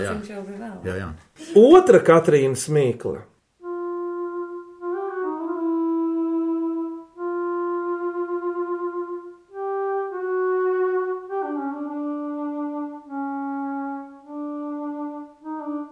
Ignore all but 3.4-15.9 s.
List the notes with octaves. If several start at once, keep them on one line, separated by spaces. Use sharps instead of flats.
F4
F4
G4
F#4
D#4
E4
F4
E4
F4
G4
F#4
G4
D4
C#4
D4
D4
C#4
D4
D#4
D4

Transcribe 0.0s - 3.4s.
jā. bija. Jā, jā. Otra Katrīnas mīkla.